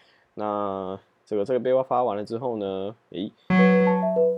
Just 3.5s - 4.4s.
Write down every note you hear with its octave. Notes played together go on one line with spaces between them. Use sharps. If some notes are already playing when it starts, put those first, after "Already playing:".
Already playing: F#3
B4
B4
A5
E5
B4